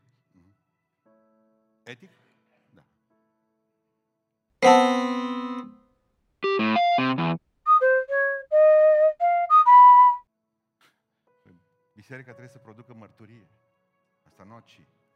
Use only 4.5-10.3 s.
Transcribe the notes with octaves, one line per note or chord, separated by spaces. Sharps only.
B3 C4 C5 F#5 A5
G4
A2
F5
C3
E2
D#6
C5
C#5
D#5
F5
D#6
B5